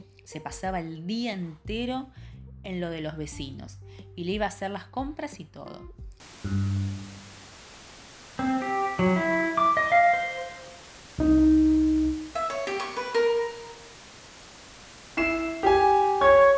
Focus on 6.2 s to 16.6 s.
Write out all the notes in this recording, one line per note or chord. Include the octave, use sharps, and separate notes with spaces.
G2
C4
G4
F#3
E4
D6
D#5
F5
C5
C2 D#4
E5
C#5
G4
C#6
B4
A#4
E4 C7 E7
G4 G#5
C#5 G#6